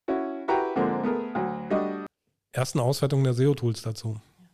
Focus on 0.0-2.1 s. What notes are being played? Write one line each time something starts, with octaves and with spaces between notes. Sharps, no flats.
C#4 E4 F#4
E4 F#4 G4 B4 G5 A#5
G#2 D3 F3 A#3 C4
A3 B3 G#4 A#4
D2 F#3
G3 A3 D4 F#4 D#5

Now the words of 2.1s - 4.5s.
ersten Auswertungen der SEO-Tools dazu.